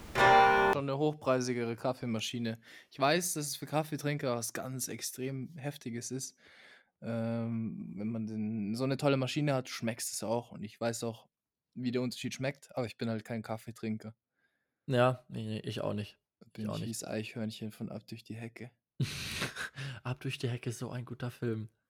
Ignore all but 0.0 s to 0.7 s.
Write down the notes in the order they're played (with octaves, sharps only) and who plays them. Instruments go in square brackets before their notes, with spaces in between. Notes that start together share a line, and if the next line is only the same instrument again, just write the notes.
[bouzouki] C3 G3 A#3 D4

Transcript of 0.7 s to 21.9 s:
schon eine hochpreisigere Kaffeemaschine. Ich weiß, dass es für Kaffeetrinker was ganz extrem Heftiges ist. Ähm, wenn man den, so eine tolle Maschine hat, schmeckst es auch. Und ich weiß auch, wie der Unterschied schmeckt, aber ich bin halt kein Kaffeetrinker. Ja, ne, ne, ich auch nicht. Bin auch ich nicht. wie's Eichhörnchen von Ab durch die Hecke. Ab durch die Hecke, so ein guter Film.